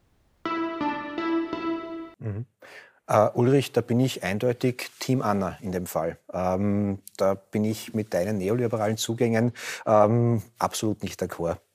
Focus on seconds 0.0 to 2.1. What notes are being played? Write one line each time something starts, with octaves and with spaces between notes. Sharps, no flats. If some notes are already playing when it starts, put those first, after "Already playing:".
E4
D4
E4
E4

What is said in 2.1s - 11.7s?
Mhm. Uh, Ulrich, da bin ich eindeutig Team Anna in dem Fall. Ähm, da bin ich mit deinen neoliberalen Zugängen ähm, absolut nicht d'accord.